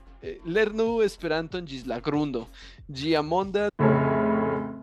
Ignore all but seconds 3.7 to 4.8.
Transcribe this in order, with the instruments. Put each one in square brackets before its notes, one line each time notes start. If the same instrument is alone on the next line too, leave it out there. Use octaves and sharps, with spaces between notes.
[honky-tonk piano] F1 A2 C#3 A3 C#4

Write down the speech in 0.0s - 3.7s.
eh, lernu Esperanton ĝis la grundo ĝia monda